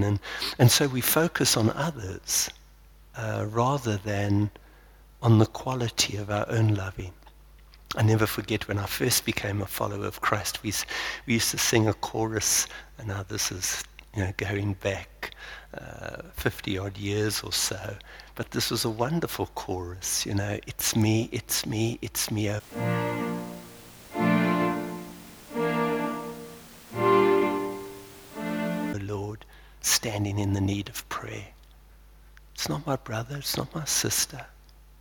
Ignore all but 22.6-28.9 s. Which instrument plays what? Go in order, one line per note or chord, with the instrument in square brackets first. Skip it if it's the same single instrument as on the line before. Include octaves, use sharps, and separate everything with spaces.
[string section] A#2 F3 A#3 D4
A#2 F3 A3 D4 F4
E3 A#3 D4
A#2 G3 D4 F4
F3 A3 D4